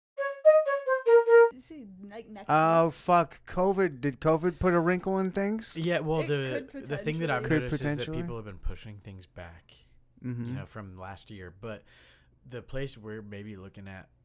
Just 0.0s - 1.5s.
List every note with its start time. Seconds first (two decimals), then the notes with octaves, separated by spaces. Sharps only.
0.17 C#5
0.45 D#5
0.65 C#5
0.86 C5
1.06 A#4
1.26 A#4